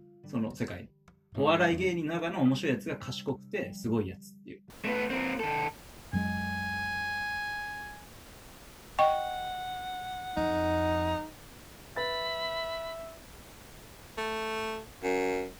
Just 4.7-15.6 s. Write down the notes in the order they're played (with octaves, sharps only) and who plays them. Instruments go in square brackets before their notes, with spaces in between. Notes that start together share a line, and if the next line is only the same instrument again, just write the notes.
[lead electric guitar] A3 B3
A#3 C4
D#3 A4
[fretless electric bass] F#2 F#3 G#3 [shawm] G#5
[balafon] D#5 G5 C#6 [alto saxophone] F#5
[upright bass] F2 [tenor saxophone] D#4
[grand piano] B4 A6 [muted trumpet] E5 [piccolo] B5
[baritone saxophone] A3
F#2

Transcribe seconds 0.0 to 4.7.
その世界に。お笑い芸人の中の面白いやつが賢くて、すごいやつっていう。